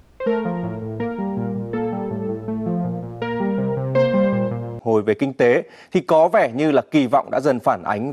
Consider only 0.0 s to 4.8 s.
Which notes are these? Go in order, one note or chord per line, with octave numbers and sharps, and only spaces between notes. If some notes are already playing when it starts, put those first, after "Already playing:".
C5
A3 A#4
F3
A2
A2
A#3 A#4
G3
A#2
A#2
A#3 A4
G3
A2
A2
A3
F3
A#2
A#2
A#3 A#4
G3
C3
C3
A#3 C5
G3
A#2
A#2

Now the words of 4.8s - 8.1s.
hồi về kinh tế thì có vẻ như là kỳ vọng đã dần phản ánh